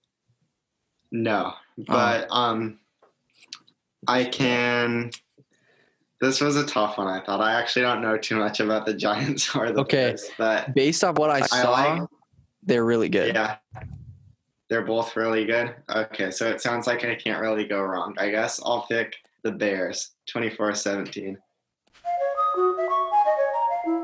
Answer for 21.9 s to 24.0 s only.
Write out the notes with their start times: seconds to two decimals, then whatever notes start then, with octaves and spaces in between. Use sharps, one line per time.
22.05 F5
22.19 C#5
22.37 D#6
22.56 F#4
22.77 E5
22.90 C#6
23.11 G#5
23.26 D#5
23.37 C#5
23.53 A#5
23.70 F5
23.85 E4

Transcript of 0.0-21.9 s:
No, but um, I can. This was a tough one. I thought I actually don't know too much about the Giants or the Okay. Bears, but Based off what I saw, like- they're really good. yeah, they're both really good. Okay, so it sounds like I can't really go wrong. I guess I'll pick the Bears, 24-17.